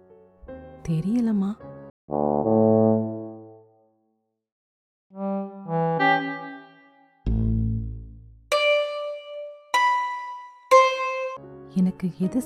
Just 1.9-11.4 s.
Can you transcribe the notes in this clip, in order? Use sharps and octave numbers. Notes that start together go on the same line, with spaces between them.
D2
A2
G3
E3
C#4 G4
A1
D5
B5
C5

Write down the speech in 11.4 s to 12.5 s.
எனக்கு எது